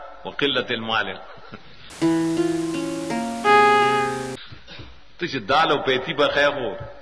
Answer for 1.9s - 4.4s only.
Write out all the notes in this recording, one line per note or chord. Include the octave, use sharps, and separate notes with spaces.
E3
F4
C#4
A#3
C3 G#4
C3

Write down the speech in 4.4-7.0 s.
ته چې دال او پیتی په خیر وو